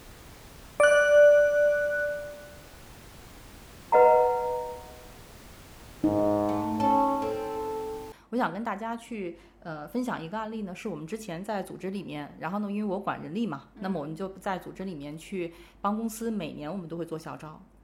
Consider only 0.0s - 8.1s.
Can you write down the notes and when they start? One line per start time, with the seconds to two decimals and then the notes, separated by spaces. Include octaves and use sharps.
0.80 D5 F#6
3.92 B4 D#5 F#5 A#5
6.04 G#2 D#4
6.49 A3
6.80 C#4 A4
7.22 C4 A4